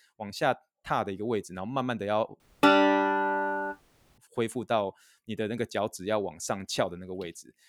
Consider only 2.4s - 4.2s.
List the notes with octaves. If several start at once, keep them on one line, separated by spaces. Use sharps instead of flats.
G3 D4